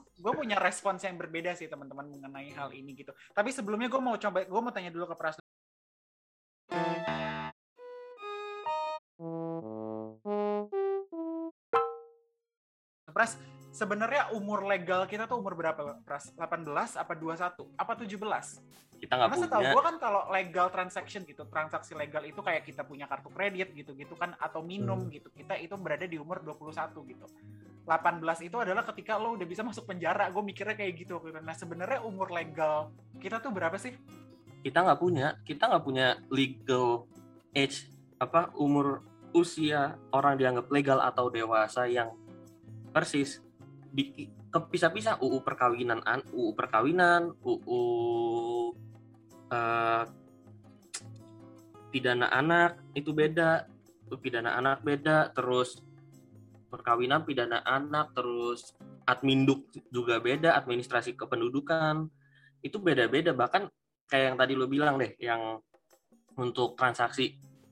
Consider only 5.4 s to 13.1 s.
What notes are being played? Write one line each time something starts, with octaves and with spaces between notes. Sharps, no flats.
E3 F3 F4 E5 A5
D#2
B4
G#4 D#6
D#5 A#5
E3
A2
G#3
G4
E4
A#4 G5 C6 E6